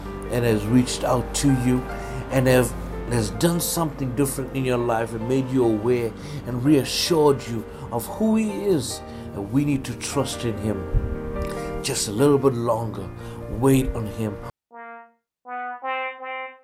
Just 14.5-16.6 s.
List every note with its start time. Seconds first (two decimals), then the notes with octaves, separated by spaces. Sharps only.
14.72 A#3
15.46 B3
15.83 C4
16.20 C4